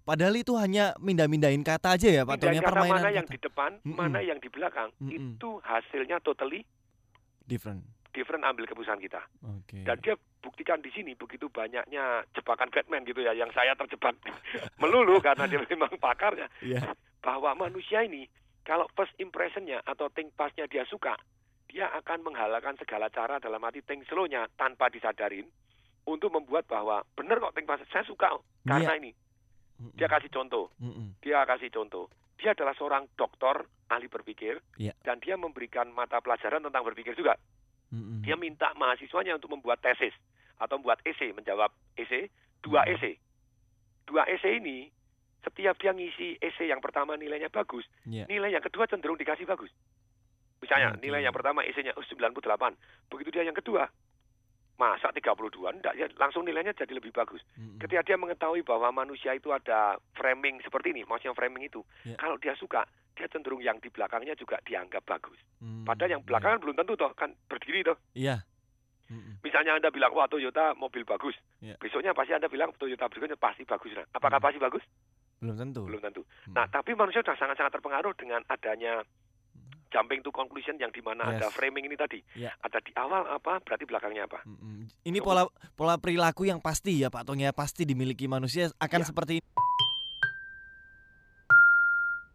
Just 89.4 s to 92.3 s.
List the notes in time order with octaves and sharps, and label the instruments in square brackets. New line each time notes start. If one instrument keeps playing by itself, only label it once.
[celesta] B5
G7
G6
F6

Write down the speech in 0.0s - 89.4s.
Padahal itu hanya mindah-mindahin kata aja ya, Pak Tony. Permainan mana yang kata. di depan, Mm-mm. mana yang di belakang, Mm-mm. itu hasilnya totally different. different ambil keputusan kita. Oke. Dan dia buktikan di sini begitu banyaknya jebakan Batman gitu ya, yang saya terjebak melulu karena dia memang pakarnya. Iya. Bahwa manusia ini kalau first impressionnya atau think fastnya dia suka, dia akan menghalalkan segala cara dalam arti think slow-nya tanpa disadarin untuk membuat bahwa benar kok think fast saya suka karena Iya. ini. Dia kasih contoh. Dia kasih contoh. Dia adalah seorang dokter ahli berpikir Iya. dan dia memberikan mata pelajaran tentang berpikir juga. Dia minta mahasiswanya untuk membuat tesis atau membuat esai, menjawab esai, dua esai. Dua esai ini setiap dia ngisi esai yang pertama nilainya bagus, Iya. nilai yang kedua cenderung dikasih bagus. Misalnya Oke. nilai yang pertama esainya oh, 98, begitu dia yang kedua masa 32 enggak ya langsung nilainya jadi lebih bagus. Ketika dia mengetahui bahwa manusia itu ada framing seperti ini, maksudnya framing itu. Ya. Kalau dia suka, dia cenderung yang di belakangnya juga dianggap bagus. Hmm, Padahal yang belakangan belum tentu toh, kan berdiri toh. Iya. Misalnya Anda bilang, wah Toyota mobil bagus. Ya. Besoknya pasti Anda bilang Toyota berikutnya pasti bagus. Nah, apakah Hmm. pasti bagus? Belum tentu. Belum tentu. Nah, tapi manusia sudah sangat-sangat terpengaruh dengan adanya jumping to conclusion yang di mana. Yes. ada framing ini tadi. Ya. Ada di awal apa, berarti belakangnya apa. Ini pola pola perilaku yang pasti ya Pak Tony ya pasti dimiliki manusia akan seperti